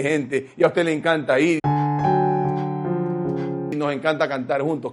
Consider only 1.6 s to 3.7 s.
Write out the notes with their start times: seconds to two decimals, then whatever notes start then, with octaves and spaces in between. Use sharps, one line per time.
1.64 D3 G#5
1.99 G#5
2.04 F#3 G5
2.44 D3
2.85 F3
3.25 C#3